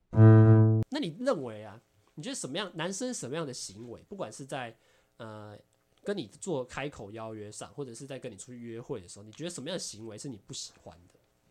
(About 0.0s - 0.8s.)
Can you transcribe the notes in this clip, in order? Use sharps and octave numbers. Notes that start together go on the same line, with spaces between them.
A2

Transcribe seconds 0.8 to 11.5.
那你认为啊，你觉得什么样男生什么样的行为，不管是在呃跟你做开口邀约上，或者是在跟你出去约会的时候，你觉得什么样的行为是你不喜欢的？